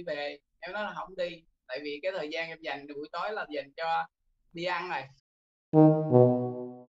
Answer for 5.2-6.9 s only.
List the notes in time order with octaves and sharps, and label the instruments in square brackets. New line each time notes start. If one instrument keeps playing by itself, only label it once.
[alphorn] D#3
B2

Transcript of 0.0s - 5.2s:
về. Em nói là không đi tại vì cái thời gian em dành buổi tối là dành cho đi ăn rồi